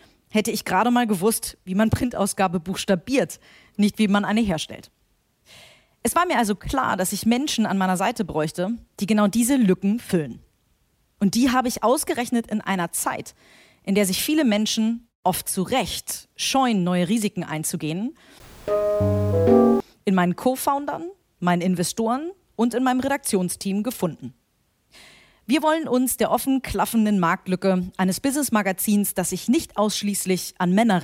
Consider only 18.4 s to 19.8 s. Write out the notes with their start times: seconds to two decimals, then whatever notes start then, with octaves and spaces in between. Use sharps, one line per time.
18.68 G#3 D#5
19.00 G2
19.33 E3
19.47 A#3 C#4 G4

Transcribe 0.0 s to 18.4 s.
hätte ich gerade mal gewusst, wie man Printausgabe buchstabiert, nicht wie man eine herstellt. Es war mir also klar, dass ich Menschen an meiner Seite bräuchte, die genau diese Lücken füllen. Und die habe ich ausgerechnet in einer Zeit, in der sich viele Menschen oft zu Recht scheuen, neue Risiken einzugehen,